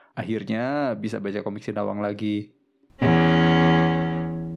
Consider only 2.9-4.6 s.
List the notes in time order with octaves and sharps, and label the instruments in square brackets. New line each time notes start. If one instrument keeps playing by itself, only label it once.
[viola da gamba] E2 C#4